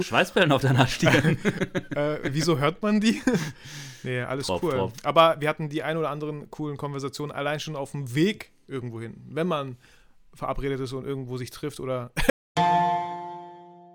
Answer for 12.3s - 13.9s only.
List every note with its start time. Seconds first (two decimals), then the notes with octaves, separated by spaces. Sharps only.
12.57 F3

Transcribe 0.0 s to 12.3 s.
Schweißperlen auf deiner Stirn? Äh, wieso hört man die? Nee, alles Drauf, cool. drauf. Aber wir hatten die ein oder anderen coolen Konversationen allein schon auf dem Weg irgendwo hin. Wenn man verabredet ist und irgendwo sich trifft oder